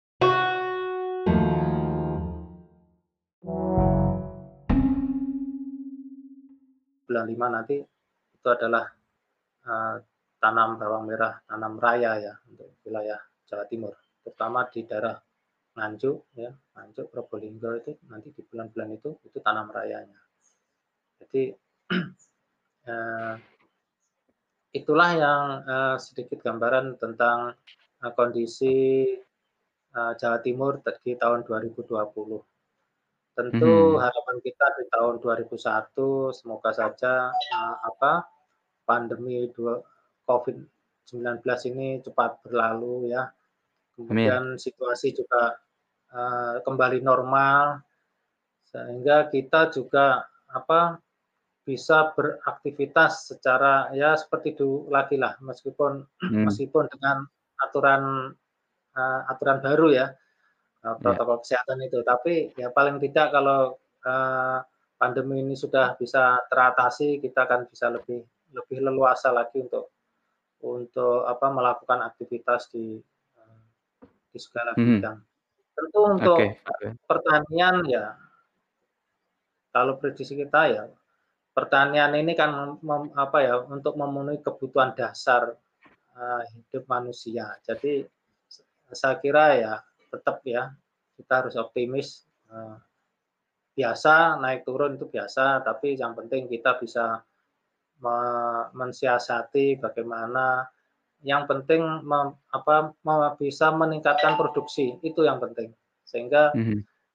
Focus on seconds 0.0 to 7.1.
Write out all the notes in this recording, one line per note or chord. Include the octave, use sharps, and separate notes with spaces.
F#4
D#2 F3 A3
E2 E3 F#3
F#1 C#3
C4 C#4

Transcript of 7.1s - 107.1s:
bulan 5 nanti itu adalah uh, tanam bawang merah tanam raya ya untuk wilayah Jawa Timur terutama di daerah Nganjuk ya Nganjuk Probolinggo itu nanti di bulan-bulan itu itu tanam rayanya jadi uh, itulah yang uh, sedikit gambaran tentang uh, kondisi uh, Jawa Timur di tahun 2020 Tentu hmm. harapan kita di tahun 2001 semoga saja uh, apa pandemi COVID-19 ini cepat berlalu ya. Kemudian Amin. situasi juga uh, kembali normal sehingga kita juga apa bisa beraktivitas secara ya seperti dulu lagi lah meskipun hmm. meskipun dengan aturan uh, aturan baru ya uh, protokol yeah. kesehatan itu. Tapi ya paling tidak kalau uh, pandemi ini sudah bisa teratasi, kita akan bisa lebih lebih leluasa lagi untuk untuk apa melakukan aktivitas di di segala mm -hmm. bidang. Tentu untuk okay. Okay. pertanian ya kalau prediksi kita ya pertanian ini kan mem, apa ya untuk memenuhi kebutuhan dasar uh, hidup manusia. Jadi saya kira ya tetap ya kita harus optimis uh, biasa naik turun itu biasa tapi yang penting kita bisa me mensiasati bagaimana yang penting mem, apa bisa meningkatkan produksi. Itu yang penting. Sehingga mm -hmm.